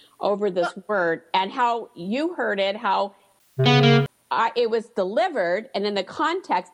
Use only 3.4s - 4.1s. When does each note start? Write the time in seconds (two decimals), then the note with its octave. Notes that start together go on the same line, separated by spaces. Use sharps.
3.59 C3
3.65 C#3 B3
3.83 A#3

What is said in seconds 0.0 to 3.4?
over this word and how you heard it, how